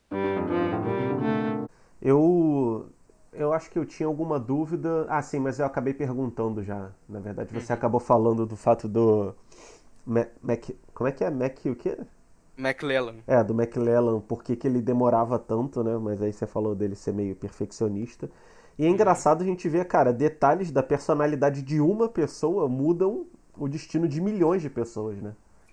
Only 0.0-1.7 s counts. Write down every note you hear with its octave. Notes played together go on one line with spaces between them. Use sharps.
G2 G3
G2
F2
G2 F3
G2
A2
A#2 G3
C3
D3
D3 A3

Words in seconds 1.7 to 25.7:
Eu eu acho que eu tinha alguma dúvida. Ah, sim, mas eu acabei perguntando já. Na verdade, você uhum. acabou falando do fato do Mac, como é que é? Mac o quê? McLellan. É, do McLellan, por que, que ele demorava tanto, né? Mas aí você falou dele ser meio perfeccionista. E é engraçado a gente ver, cara, detalhes da personalidade de uma pessoa mudam o destino de milhões de pessoas, né?